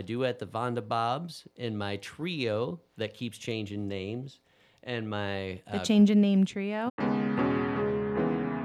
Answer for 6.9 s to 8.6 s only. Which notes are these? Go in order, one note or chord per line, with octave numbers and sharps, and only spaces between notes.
D#2 C#3 G#3 B3
E2 B2 G#3 C#4
E2 C#3 G#3
D#2 C#3 E3 B3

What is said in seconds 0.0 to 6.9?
duet, the Vonda Bobs, in my trio that keeps changing names, and my The uh, change in name trio.